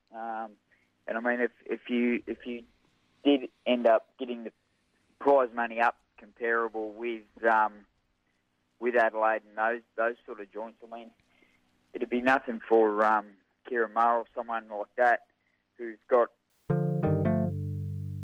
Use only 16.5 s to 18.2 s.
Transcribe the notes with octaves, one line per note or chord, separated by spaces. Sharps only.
D3 F3
G2 D3 D#3 G3
F3 A3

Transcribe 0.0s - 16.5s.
Um, and I mean, if if you if you did end up getting the prize money up comparable with um, with Adelaide and those those sort of joints, I mean, it'd be nothing for um, Ciaron Maher or someone like that who's got